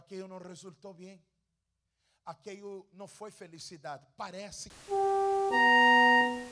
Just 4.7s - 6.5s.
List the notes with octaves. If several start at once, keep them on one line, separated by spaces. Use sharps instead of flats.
G4
B3 A#5